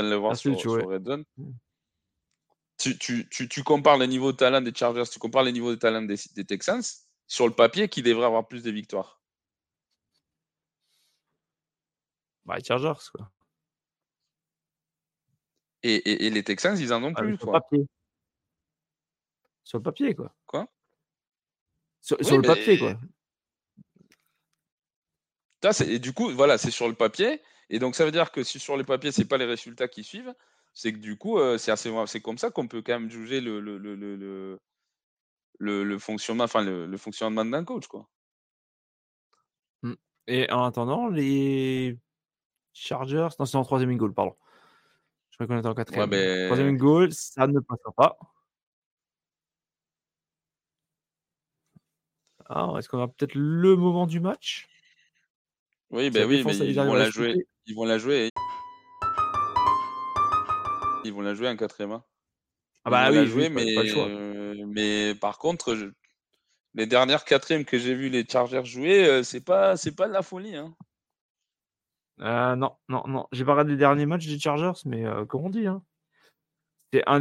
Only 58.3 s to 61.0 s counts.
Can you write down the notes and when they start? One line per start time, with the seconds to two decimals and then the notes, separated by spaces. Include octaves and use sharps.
58.36 B5
59.02 E6
59.18 D#6
59.34 D6
59.56 B5
59.66 C6
60.16 D6
60.32 D#6
60.49 D#6
60.65 D6
60.82 D6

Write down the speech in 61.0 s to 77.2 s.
ils vont la jouer en quatrième. Hein. Ah bah oui, joué, mais, euh, mais par contre, les dernières quatrièmes que j'ai vu les Chargers jouer, euh, c'est pas c'est pas de la folie. Hein. Euh, non, non, non. J'ai pas regardé les derniers matchs des Chargers, mais comme on dit, hein. c'est un